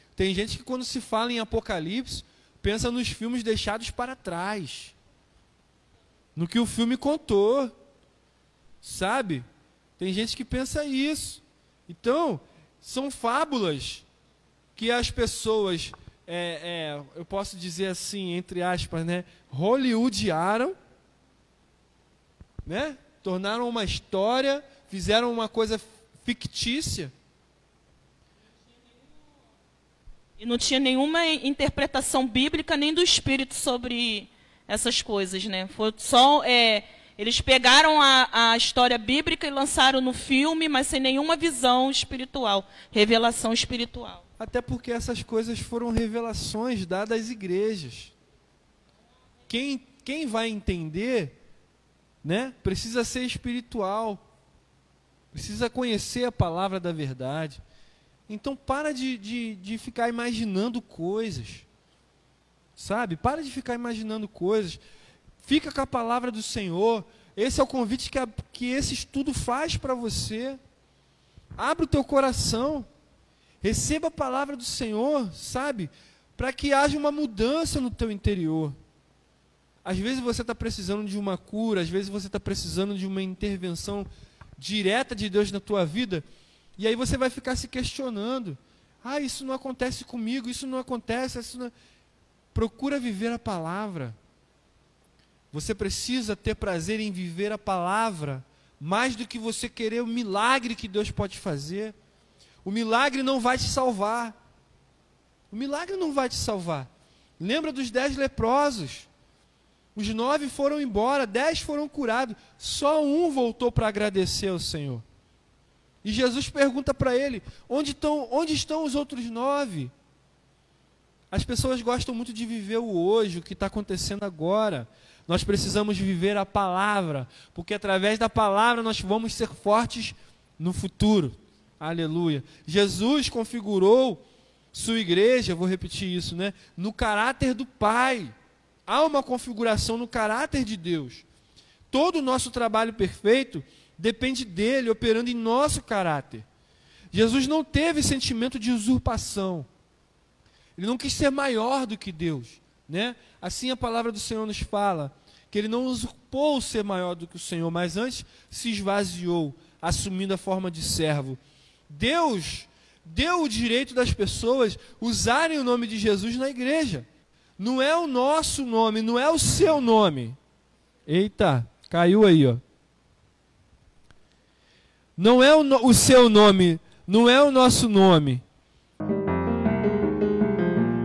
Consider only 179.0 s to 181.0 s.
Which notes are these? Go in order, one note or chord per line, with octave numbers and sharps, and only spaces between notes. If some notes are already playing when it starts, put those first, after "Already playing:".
Already playing: G#1 D#4
G3
F2
A#3
C2
G#3
D#2
G#3
C2
F3
A#2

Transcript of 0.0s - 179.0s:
Tem gente que quando se fala em Apocalipse, pensa nos filmes deixados para trás. No que o filme contou. Sabe? Tem gente que pensa isso. Então, são fábulas que as pessoas, é, é, eu posso dizer assim, entre aspas, né, hollywoodiaram, né, tornaram uma história, fizeram uma coisa fictícia. E não tinha nenhuma interpretação bíblica nem do Espírito sobre essas coisas, né? Foi só é, eles pegaram a, a história bíblica e lançaram no filme, mas sem nenhuma visão espiritual, revelação espiritual. Até porque essas coisas foram revelações dadas às igrejas. Quem, quem vai entender, né, precisa ser espiritual, precisa conhecer a palavra da verdade. Então para de, de, de ficar imaginando coisas. Sabe? Para de ficar imaginando coisas. Fica com a palavra do Senhor. Esse é o convite que, a, que esse estudo faz para você. Abre o teu coração. Receba a palavra do Senhor, sabe? Para que haja uma mudança no teu interior. Às vezes você está precisando de uma cura, às vezes você está precisando de uma intervenção direta de Deus na tua vida, e aí você vai ficar se questionando: ah, isso não acontece comigo, isso não acontece, isso não... Procura viver a palavra. Você precisa ter prazer em viver a palavra, mais do que você querer o milagre que Deus pode fazer. O milagre não vai te salvar. O milagre não vai te salvar. Lembra dos dez leprosos? Os nove foram embora, dez foram curados, só um voltou para agradecer ao Senhor. E Jesus pergunta para ele: onde estão, onde estão os outros nove? As pessoas gostam muito de viver o hoje, o que está acontecendo agora. Nós precisamos viver a palavra, porque através da palavra nós vamos ser fortes no futuro. Aleluia. Jesus configurou sua igreja, vou repetir isso, né? No caráter do Pai. Há uma configuração no caráter de Deus. Todo o nosso trabalho perfeito depende dele operando em nosso caráter. Jesus não teve sentimento de usurpação. Ele não quis ser maior do que Deus, né? Assim a palavra do Senhor nos fala que ele não usurpou ser maior do que o Senhor, mas antes se esvaziou, assumindo a forma de servo. Deus deu o direito das pessoas usarem o nome de Jesus na igreja. Não é o nosso nome, não é o seu nome. Eita, caiu aí, ó. Não é o, no, o seu nome, não é o nosso nome.